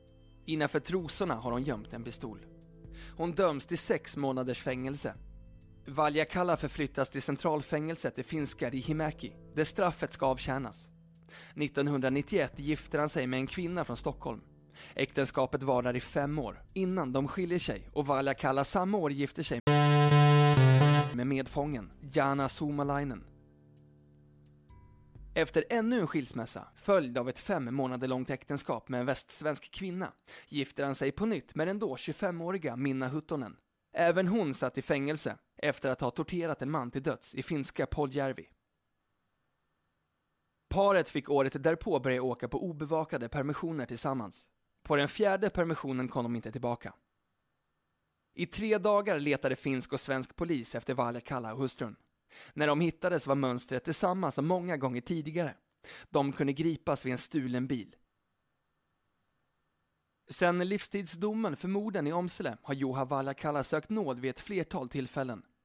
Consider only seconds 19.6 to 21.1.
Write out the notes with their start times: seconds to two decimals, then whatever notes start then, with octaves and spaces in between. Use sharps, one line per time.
19.67 D3
20.12 D3
20.57 C3
20.81 D3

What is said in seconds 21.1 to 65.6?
med medfången Jana Suomalainen. Efter ännu en skilsmässa, följd av ett fem månader långt äktenskap med en västsvensk kvinna, gifter han sig på nytt med den då 25-åriga Minna Huttonen. Även hon satt i fängelse efter att ha torterat en man till döds i finska Poljärvi. Paret fick året därpå börja åka på obevakade permissioner tillsammans. På den fjärde permissionen kom de inte tillbaka. I tre dagar letade finsk och svensk polis efter Valjakalla och hustrun. När de hittades var mönstret detsamma som många gånger tidigare. De kunde gripas vid en stulen bil. Sen livstidsdomen för morden i Åmsele har Juha Valjakalla sökt nåd vid ett flertal tillfällen.